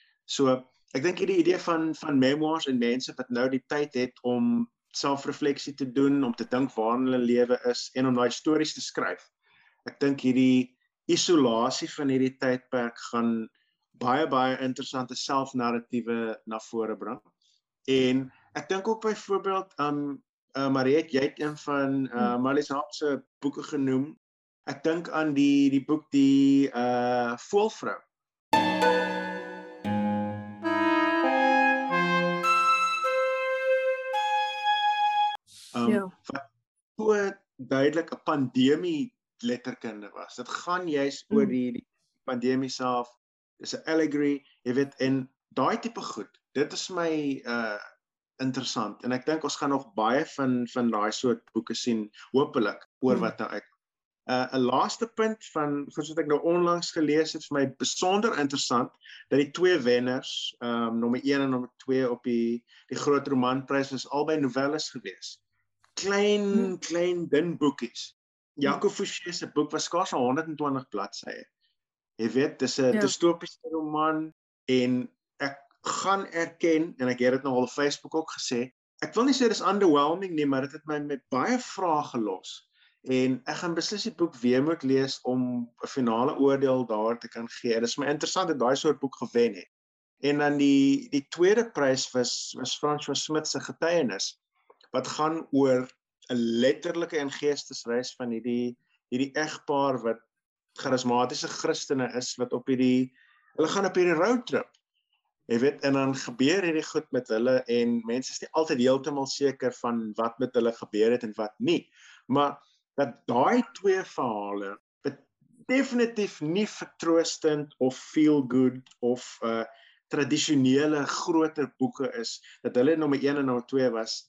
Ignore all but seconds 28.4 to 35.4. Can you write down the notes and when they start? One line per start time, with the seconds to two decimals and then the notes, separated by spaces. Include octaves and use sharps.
28.53 F#3 D#4 A5
28.82 B4 A5
29.85 G#2
30.64 D#4 E4
31.23 C4 G#5
31.91 F3 C5
32.43 E6
33.04 C5
34.13 G#5